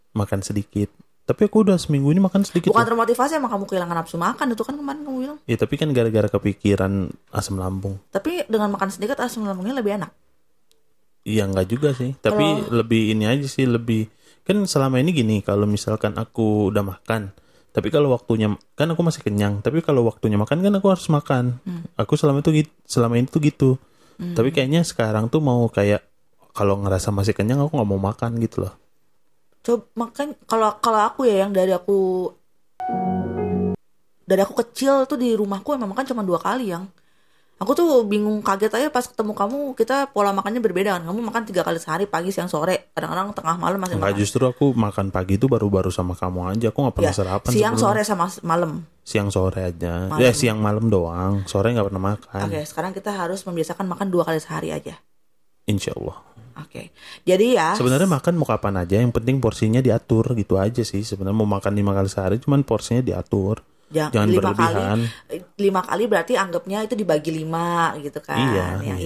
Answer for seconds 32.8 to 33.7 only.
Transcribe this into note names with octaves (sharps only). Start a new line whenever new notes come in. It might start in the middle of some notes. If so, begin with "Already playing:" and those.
Already playing: F#5
F#3 A#3
F#2
F#3 A#3
F#2 G#4
F#3 A#3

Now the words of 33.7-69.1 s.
dari aku kecil tuh di rumahku emang makan cuma dua kali yang aku tuh bingung kaget aja pas ketemu kamu kita pola makannya berbeda kan kamu makan tiga kali sehari pagi siang sore kadang-kadang tengah malam masih Enggak makan justru aku makan pagi itu baru-baru sama kamu aja. Aku nggak pernah ya, sarapan. siang sebelumnya. sore sama malam Siang sore aja. Malam. Ya siang malam doang. Sore nggak pernah makan. oke sekarang kita harus membiasakan makan dua kali sehari aja Insya Allah. Oke jadi ya Sebenarnya makan mau kapan aja, yang penting porsinya diatur gitu aja sih. Sebenarnya mau makan lima kali sehari, cuman porsinya diatur. Jangan, Jangan lima berlebihan. kali lima kali berarti anggapnya itu dibagi lima gitu kan Iya, yang iya.